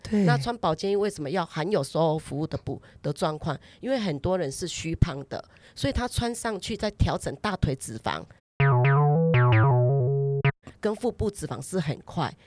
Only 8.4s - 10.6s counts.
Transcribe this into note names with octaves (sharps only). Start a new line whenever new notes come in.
C#3
B2
C#3
D3
E3
B2
A2
C#3
B2
C#3
B2
C#3
C#3